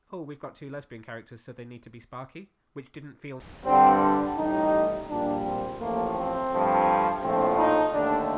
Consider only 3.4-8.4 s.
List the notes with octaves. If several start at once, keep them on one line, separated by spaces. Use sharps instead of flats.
G2 D3 G3 C4
D4
A1 A2 G3 D#4
A#1 A#2 G3 D4
C4
A1 A2 F3 A3 A#3
C4
G2 F3 A3
A#1 A2 F3 A3 C4
D#4
D#2 D3 A3 D4